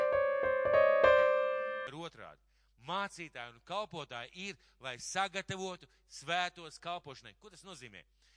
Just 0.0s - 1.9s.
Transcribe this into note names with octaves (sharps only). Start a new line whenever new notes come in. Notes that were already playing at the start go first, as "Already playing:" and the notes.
Already playing: C5 D5
C#5
C5
D5
C#5 D#5
C5 D5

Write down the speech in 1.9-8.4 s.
ir otrādi. Mācītāji un kalpotāji ir, lai sagatavotu svētos kalpošanai. Ko tas nozīmē?